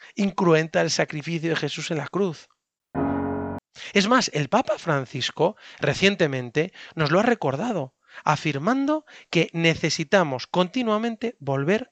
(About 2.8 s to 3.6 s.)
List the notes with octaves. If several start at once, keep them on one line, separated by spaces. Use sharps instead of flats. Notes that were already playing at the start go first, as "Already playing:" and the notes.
F#1 E2 C#3 E3 F4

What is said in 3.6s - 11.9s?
Es más, el Papa Francisco recientemente nos lo ha recordado afirmando que necesitamos continuamente volver